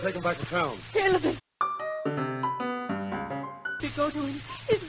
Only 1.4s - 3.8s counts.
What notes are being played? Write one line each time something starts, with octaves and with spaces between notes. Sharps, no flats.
D6
D#5
D3
C3
B5
B3
G2
C#2
C#3
C6
F#6